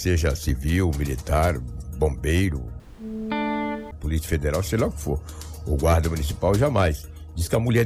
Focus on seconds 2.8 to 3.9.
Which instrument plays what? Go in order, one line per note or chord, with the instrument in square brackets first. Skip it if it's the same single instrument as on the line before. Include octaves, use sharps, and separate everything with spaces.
[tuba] A3
[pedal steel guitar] D4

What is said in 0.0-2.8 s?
seja civil, militar, bombeiro,